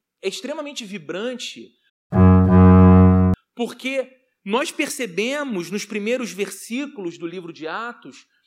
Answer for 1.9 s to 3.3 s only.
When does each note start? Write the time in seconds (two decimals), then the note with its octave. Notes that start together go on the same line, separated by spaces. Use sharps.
2.13 F#2
2.49 F#2